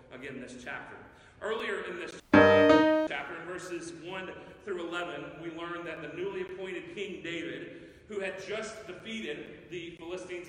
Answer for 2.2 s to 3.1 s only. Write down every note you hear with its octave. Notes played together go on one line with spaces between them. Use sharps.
G2 D4 A#4 D#5
D#4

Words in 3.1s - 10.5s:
chapter, in verses 1 through 11, we learn that the newly appointed King David, who had just defeated the Philistines